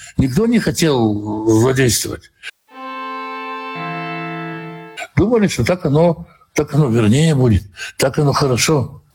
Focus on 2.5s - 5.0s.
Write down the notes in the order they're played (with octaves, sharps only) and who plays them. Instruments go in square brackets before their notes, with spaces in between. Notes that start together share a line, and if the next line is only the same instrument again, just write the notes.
[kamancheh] C4 [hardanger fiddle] A4
[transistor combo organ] E3 [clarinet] F5